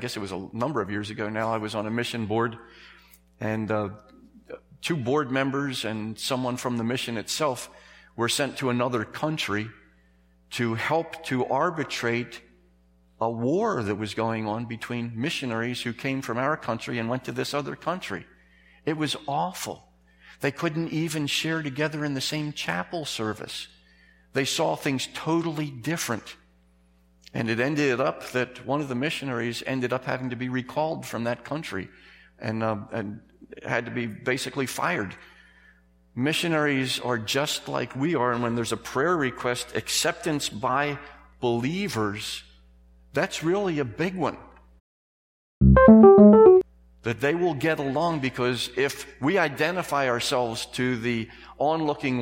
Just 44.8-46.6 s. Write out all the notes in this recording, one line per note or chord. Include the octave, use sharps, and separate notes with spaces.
C2
C5
A3
G4
G#3
A4
F#4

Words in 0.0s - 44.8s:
guess it was a number of years ago now, I was on a mission board, and uh, two board members and someone from the mission itself were sent to another country to help to arbitrate a war that was going on between missionaries who came from our country and went to this other country. It was awful. They couldn't even share together in the same chapel service. They saw things totally different. And it ended up that one of the missionaries ended up having to be recalled from that country and, uh, and had to be basically fired. Missionaries are just like we are, and when there's a prayer request, acceptance by believers, that's really a big one